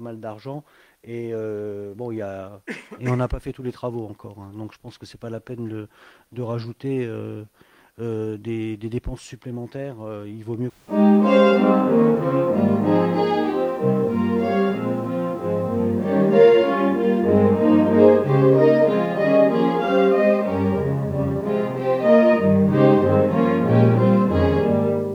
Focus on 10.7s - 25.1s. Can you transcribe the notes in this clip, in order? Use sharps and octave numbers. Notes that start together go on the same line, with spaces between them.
G#3 D#4 G4
G#3 C#4 G4 C5 F5
G#2 G3 C4 G4
F2 D#3 A#3 C#4
C#3 F3 C4
G#2 D#3 G3 A#3 F4
F3 C4 D#4 G#4
A#3 D#4 G#4
F3 C4 G4
C3 D#3 G3 C4
G2 G3 A#3 F4 A#4
G3 C4 G4 C#5 F5
A#2 F3 G#3 C4
F3 C4 F4
G#2 F3 G#3 C4
G2 F3 A#3
D#3 G3 C#4 G4 C#5
A#3 F4 A#4 C#5 F5
G3 C#4 F4
G3 A#3 F4
G2 D#3 G#3 C4
G2 F3 A#3 D#4
A#3 D#4 G#4 C5
C#3 G#3 C#4 G4 C5
A#3 D#4 A#4 D#5
F3 G#3 C4 F4 G#4
D#3 G3 C#4 G#4 D#5
F3 A#3 C#4 F4 G#4
G3 C#4 G4 C5 F5
G#3 C4 G4 C5 D#5
G2 G3 C#4 G4 A#4
F2 C#3 G#3
F2 C#3 G3
C3 F3 G#3 C4 F4
F3 C4 G4 C5
A#3 F4 A#4 D#5
G2 D#3 G3
C#3 G#3 D#4 G4 C5
G2 D#3 G#3 C4
F3 A#3 C#4 F4
A#2 G#3 C#4 G4
G3 C4 F4 C5
F2 D#3 G#3 C#4 G#4
G#2 G3 A#3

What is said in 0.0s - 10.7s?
mal d'argent et euh, bon, il y a, et on n'a pas fait tous les travaux encore. Hein. donc je pense que c'est pas la peine de, rajouter des, dépenses supplémentaires. il vaut mieux